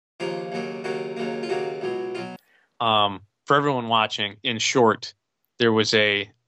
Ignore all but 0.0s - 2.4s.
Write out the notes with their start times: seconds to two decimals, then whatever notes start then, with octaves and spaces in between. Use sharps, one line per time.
0.20 D#2 C#3 F3 A#3 F4
0.52 D#2 C#3 F#3 A#3
0.84 D#2 C#3 F#3 A#3 F#4
1.17 D#2 C#3 F#3 A#3
1.43 F4
1.49 D#2 C#3 F#3 A#3 F#4
1.81 C#2 B2 F#3
2.15 B2 F#3 F4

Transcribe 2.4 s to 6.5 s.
um, for everyone watching, in short, there was a